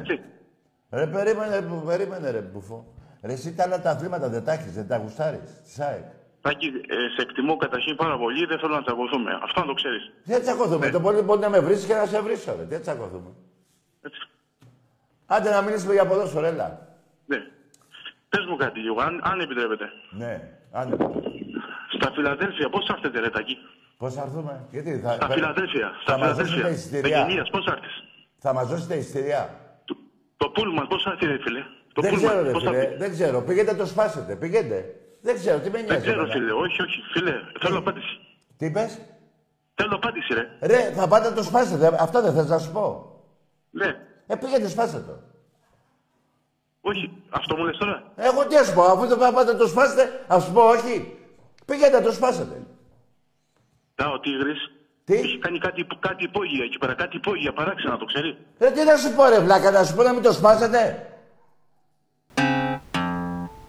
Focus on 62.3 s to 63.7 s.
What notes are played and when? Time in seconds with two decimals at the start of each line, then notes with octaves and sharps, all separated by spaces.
62.37 C#3 C4
62.94 F2